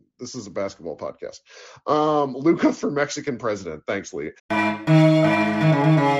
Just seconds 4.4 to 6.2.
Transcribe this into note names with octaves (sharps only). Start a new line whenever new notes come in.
G#2
D#3
G#2
D#3
C#3
D#3
C#3